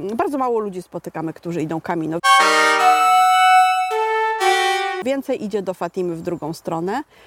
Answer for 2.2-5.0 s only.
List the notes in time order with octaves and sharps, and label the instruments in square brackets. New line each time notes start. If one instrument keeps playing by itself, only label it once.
[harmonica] C#5 G5 C#6
G3 D#4 A#4
[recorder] F#5 [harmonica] E6
[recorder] A4
[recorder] F#4 [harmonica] G4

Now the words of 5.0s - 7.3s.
Więcej idzie do Fatimy w drugą stronę,